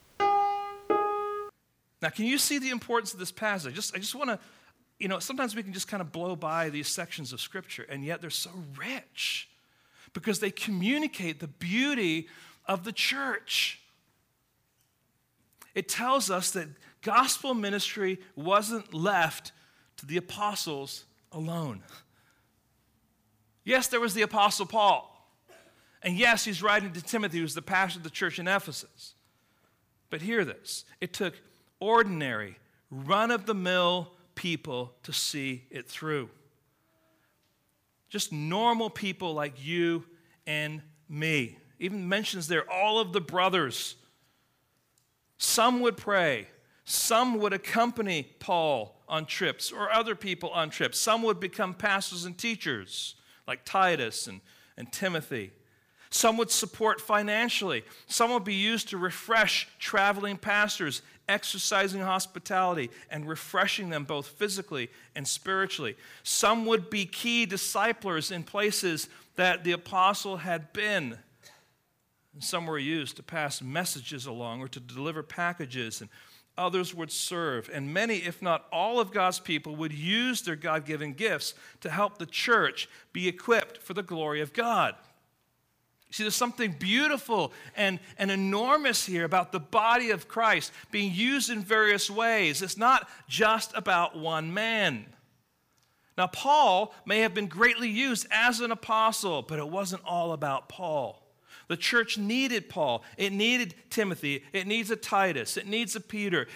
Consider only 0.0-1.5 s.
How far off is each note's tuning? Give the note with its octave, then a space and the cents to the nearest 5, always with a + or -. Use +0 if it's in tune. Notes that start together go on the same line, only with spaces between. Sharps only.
G#4 -45
G#4 -10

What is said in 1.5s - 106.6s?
Now, can you see the importance of this passage? Just, I just want to, you know, sometimes we can just kind of blow by these sections of Scripture, and yet they're so rich because they communicate the beauty of the church. It tells us that gospel ministry wasn't left to the apostles alone. Yes, there was the apostle Paul. And yes, he's writing to Timothy, who's the pastor of the church in Ephesus. But hear this it took ordinary, run of the mill people to see it through. Just normal people like you and me. Even mentions there all of the brothers. Some would pray, some would accompany Paul on trips or other people on trips. Some would become pastors and teachers like Titus and, and Timothy. Some would support financially. Some would be used to refresh traveling pastors, exercising hospitality and refreshing them both physically and spiritually. Some would be key disciplers in places that the apostle had been. And some were used to pass messages along or to deliver packages, and others would serve. And many, if not all, of God's people would use their God given gifts to help the church be equipped for the glory of God. See, there's something beautiful and, and enormous here about the body of Christ being used in various ways. It's not just about one man. Now, Paul may have been greatly used as an apostle, but it wasn't all about Paul. The church needed Paul. It needed Timothy. It needs a Titus. It needs a Peter.